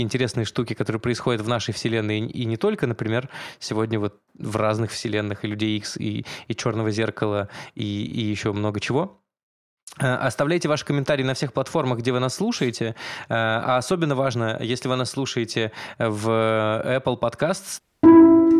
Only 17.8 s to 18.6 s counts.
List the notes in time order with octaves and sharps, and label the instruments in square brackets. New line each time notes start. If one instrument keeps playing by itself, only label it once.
[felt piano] E4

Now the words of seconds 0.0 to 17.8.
интересные штуки, которые происходят в нашей вселенной и не только. Например, сегодня вот в разных вселенных и Людей X, и, и Черного зеркала, и, и еще много чего. Э, оставляйте ваши комментарии на всех платформах, где вы нас слушаете. Э, а особенно важно, если вы нас слушаете в Apple Podcasts,